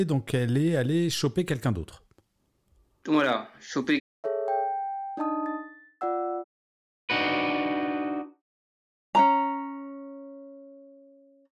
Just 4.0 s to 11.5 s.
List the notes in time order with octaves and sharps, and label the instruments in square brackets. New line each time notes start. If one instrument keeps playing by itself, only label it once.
[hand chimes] G#4 A4 C#5 E5
G5
D4 D#4 D#5 A5 D#6
A6
F4 D5 F#5 E6
[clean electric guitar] D4 D#4 F#4 B4
[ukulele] C#4 D4 A#5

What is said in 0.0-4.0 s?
donc elle est allée choper quelqu'un d'autre. Voilà, choper